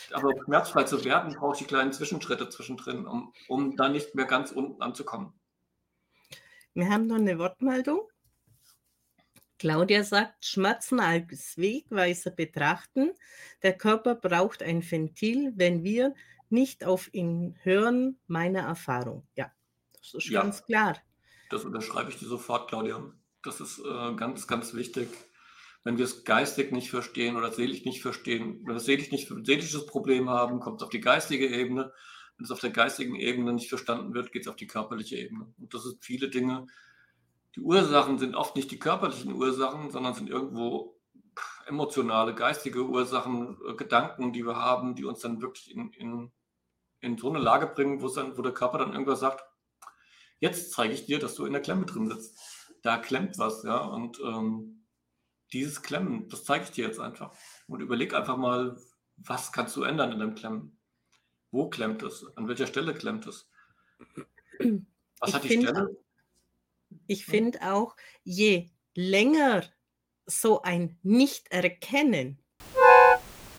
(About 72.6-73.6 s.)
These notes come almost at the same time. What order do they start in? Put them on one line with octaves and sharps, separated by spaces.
C5 B4 A5 G#5 F#5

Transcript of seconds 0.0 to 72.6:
aber schmerzfrei zu werden, brauche ich die kleinen Zwischenschritte zwischendrin, um, um dann nicht mehr ganz unten anzukommen. Wir haben noch eine Wortmeldung. Claudia sagt, Schmerzen als Wegweiser betrachten. Der Körper braucht ein Ventil, wenn wir nicht auf ihn hören, meine Erfahrung. Ja, das ist ja, ganz klar. Das unterschreibe ich dir sofort, Claudia. Das ist äh, ganz, ganz wichtig. Wenn wir es geistig nicht verstehen oder seelisch nicht verstehen, wenn wir seelisch nicht ein seelisches Problem haben, kommt es auf die geistige Ebene. Wenn es auf der geistigen Ebene nicht verstanden wird, geht es auf die körperliche Ebene. Und das sind viele Dinge. Die Ursachen sind oft nicht die körperlichen Ursachen, sondern sind irgendwo emotionale, geistige Ursachen, äh, Gedanken, die wir haben, die uns dann wirklich in, in, in so eine Lage bringen, wo, dann, wo der Körper dann irgendwas sagt, jetzt zeige ich dir, dass du in der Klemme drin sitzt. Da klemmt was, ja. Und ähm, dieses Klemmen, das zeige ich dir jetzt einfach. Und überleg einfach mal, was kannst du ändern in dem Klemmen? Wo klemmt es? An welcher Stelle klemmt es? Was ich hat die Stelle? Ich finde auch, je länger so ein Nicht-Erkennen,